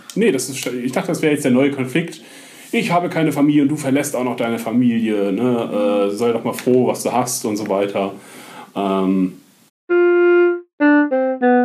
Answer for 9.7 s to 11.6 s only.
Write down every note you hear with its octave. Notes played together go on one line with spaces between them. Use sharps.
F4
D4
C4
B3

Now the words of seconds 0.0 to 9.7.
Nee, das ist, ich dachte, das wäre jetzt der neue Konflikt. Ich habe keine Familie und du verlässt auch noch deine Familie. Ne? Äh, sei doch mal froh, was du hast und so weiter. Ähm,